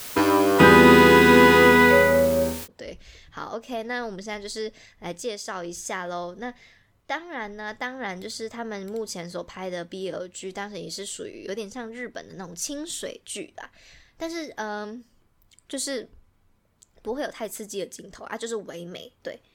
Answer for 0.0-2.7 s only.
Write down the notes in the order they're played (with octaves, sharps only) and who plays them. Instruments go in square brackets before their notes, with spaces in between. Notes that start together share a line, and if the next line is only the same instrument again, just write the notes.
[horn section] G2 [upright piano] D#4 [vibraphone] B5
[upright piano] E2 G3 G6 [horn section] B3 G#4 [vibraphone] C4 F4 [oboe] B4
[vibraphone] C#5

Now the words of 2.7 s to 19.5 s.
对，好，OK，那我们现在就是来介绍一下喽。那 当然呢，当然就是他们目前所拍的 BL 剧，当时也是属于有点像日本的那种清水剧啦，但是嗯，就是不会有太刺激的镜头啊，就是唯美，对，